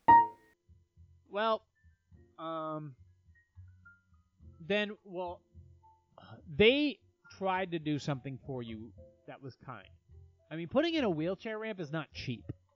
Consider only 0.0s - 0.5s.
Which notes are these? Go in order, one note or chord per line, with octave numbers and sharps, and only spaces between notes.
A#5